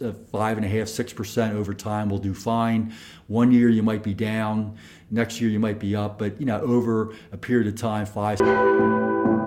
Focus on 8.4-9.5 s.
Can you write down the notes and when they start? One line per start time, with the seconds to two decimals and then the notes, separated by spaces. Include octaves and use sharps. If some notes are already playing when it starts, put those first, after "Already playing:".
Already playing: A2 G4 B4
8.79 A2
9.25 A2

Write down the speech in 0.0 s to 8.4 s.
five and a half, six percent over time, we'll do fine. One year you might be down, next year you might be up, but you know, over a period of time, five,